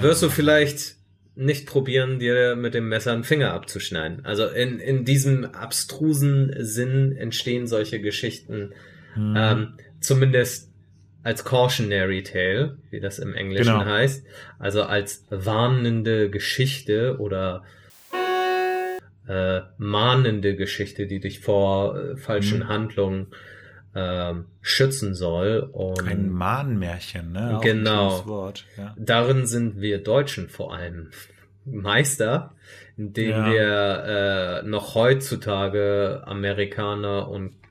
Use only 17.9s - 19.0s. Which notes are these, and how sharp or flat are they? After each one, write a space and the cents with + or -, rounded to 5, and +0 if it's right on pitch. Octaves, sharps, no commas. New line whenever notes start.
F#4 +0 C#5 +0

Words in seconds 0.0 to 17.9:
wirst du vielleicht nicht probieren, dir mit dem Messer einen Finger abzuschneiden. Also in, in diesem abstrusen Sinn entstehen solche Geschichten, Mhm. ähm, zumindest als cautionary tale, wie das im Englischen Genau. heißt, also als warnende Geschichte oder